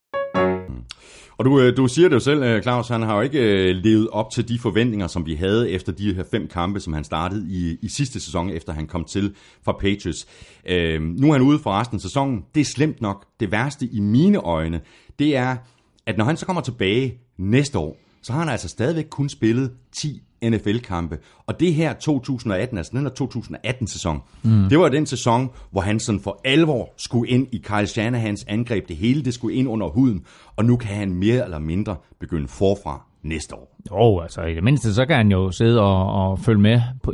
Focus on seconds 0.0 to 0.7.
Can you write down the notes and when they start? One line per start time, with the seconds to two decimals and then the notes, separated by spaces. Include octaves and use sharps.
0.14 C#5
0.34 F#2 C#5
0.38 F#3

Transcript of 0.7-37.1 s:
Mm. Og du, øh, du siger det jo selv, øh, Claus, han har jo ikke øh, levet op til de forventninger, som vi havde efter de her fem kampe, som han startede i, i sidste sæson, efter han kom til fra Patriots. Øh, nu er han ude for resten af sæsonen. Det er slemt nok. Det værste i mine øjne, det er, at når han så kommer tilbage næste år, så har han altså stadigvæk kun spillet 10 NFL-kampe. Og det her 2018, altså den her 2018-sæson, mm. det var den sæson, hvor han sådan for alvor skulle ind i Kyle Shanahans angreb. Det hele det skulle ind under huden, og nu kan han mere eller mindre begynde forfra næste år. Jo, altså i det mindste, så kan han jo sidde og, og følge med på,